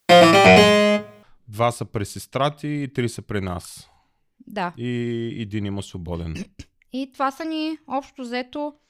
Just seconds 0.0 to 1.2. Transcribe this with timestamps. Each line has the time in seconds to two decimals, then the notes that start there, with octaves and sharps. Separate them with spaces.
0.09 F3
0.21 E3
0.33 G3
0.45 F#2
0.57 G#3